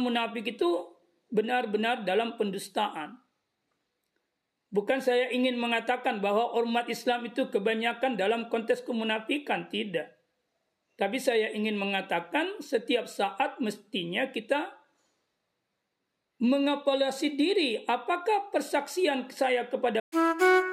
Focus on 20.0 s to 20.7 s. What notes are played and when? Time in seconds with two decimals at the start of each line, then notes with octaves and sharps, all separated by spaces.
20.13 E4
20.39 F#4